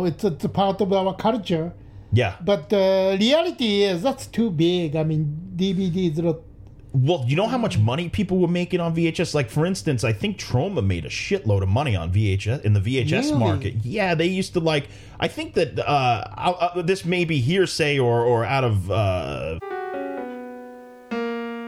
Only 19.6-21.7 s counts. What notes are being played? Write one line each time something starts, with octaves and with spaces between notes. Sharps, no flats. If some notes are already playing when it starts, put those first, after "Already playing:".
Already playing: G4 G#4
F#4
C#4
B3
A#3